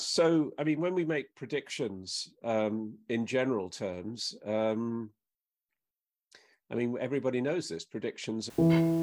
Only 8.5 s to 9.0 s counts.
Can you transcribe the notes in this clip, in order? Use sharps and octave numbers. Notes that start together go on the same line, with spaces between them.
E3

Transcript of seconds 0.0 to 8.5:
So, I mean, when we make predictions um, in general terms, um, I mean, everybody knows this predictions